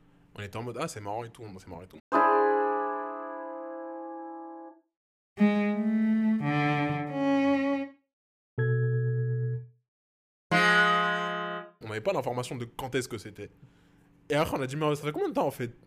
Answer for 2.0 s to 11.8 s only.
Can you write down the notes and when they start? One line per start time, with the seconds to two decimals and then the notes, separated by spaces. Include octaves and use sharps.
2.12 D4 E4 G#4 C5
5.38 G#3
5.74 A3
6.44 D3
7.11 C#4
8.58 B2 A4 G#6
10.51 F3 G#3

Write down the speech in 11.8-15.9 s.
On n'avait pas l'information de quand est-ce que c'était. Et après, on a dit, mais ça fait combien de temps en fait?